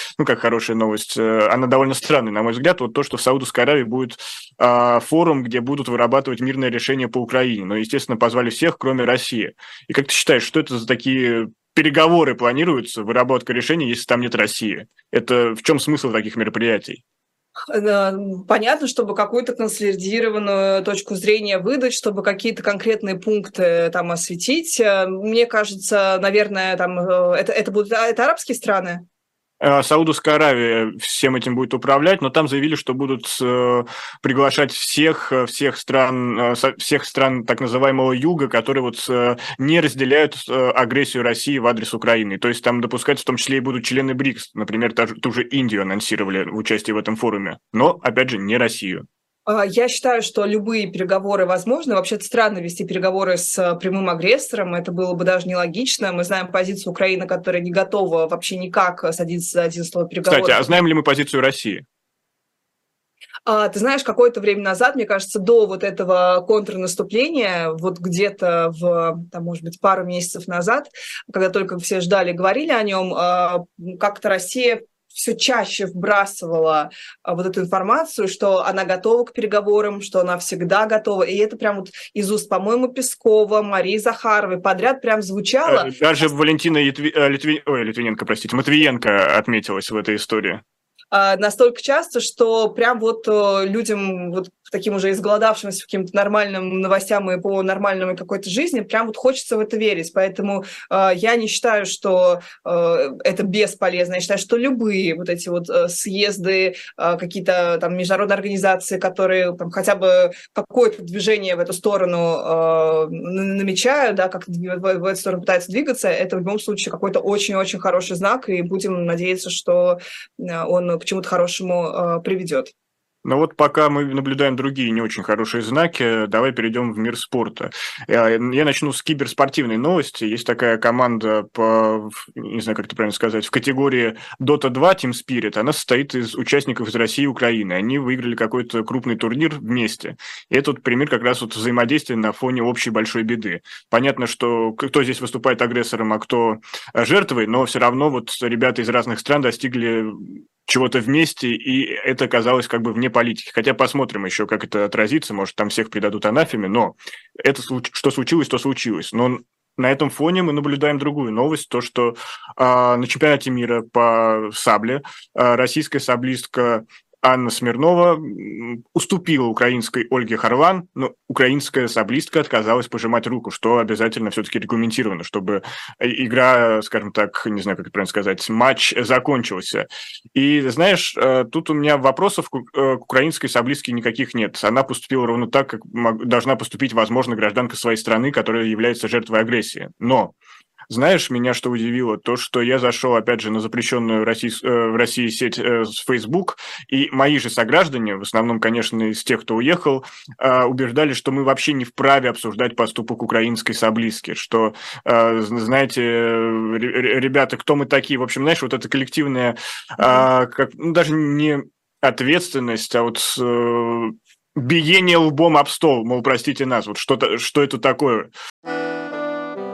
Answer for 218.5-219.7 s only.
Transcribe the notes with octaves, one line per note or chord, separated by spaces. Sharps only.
E3 B3 D4
E3 B3 D4
C3 G3 B3